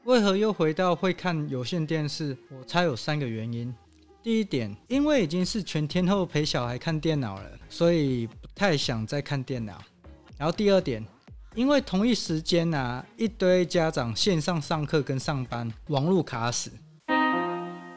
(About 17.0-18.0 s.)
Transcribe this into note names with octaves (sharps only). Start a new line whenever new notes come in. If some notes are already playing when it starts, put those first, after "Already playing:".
C4 D#4
F3 F4